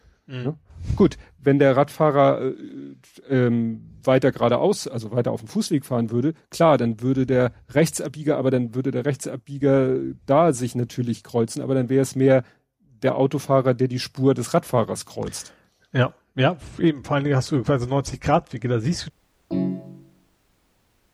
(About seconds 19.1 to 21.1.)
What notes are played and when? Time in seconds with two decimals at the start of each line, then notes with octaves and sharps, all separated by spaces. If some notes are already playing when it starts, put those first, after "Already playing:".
19.51 C#3 F#3 C#4 E4